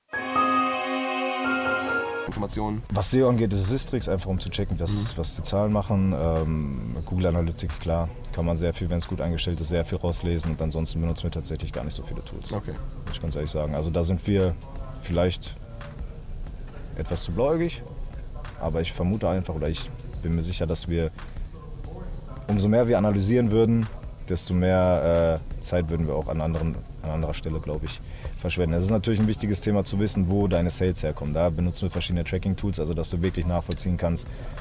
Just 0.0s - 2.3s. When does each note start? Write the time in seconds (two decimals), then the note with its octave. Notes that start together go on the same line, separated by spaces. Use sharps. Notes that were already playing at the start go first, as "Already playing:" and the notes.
0.13 C4 F#4 C5 D#5 G#6
0.36 D#6
1.44 F6
1.65 F6
1.87 D#4 A#4 C#5 G#5 F6